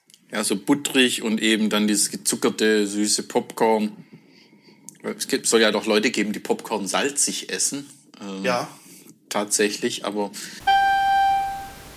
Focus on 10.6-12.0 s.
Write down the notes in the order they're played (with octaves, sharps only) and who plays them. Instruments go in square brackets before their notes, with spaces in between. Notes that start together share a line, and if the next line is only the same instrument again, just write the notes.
[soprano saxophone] G5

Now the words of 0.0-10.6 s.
Ja, so butterig und eben dann dieses gezuckerte, süße Popcorn. Es gibt, soll ja doch Leute geben, die Popcorn salzig essen. Ähm, Ja. Tatsächlich, aber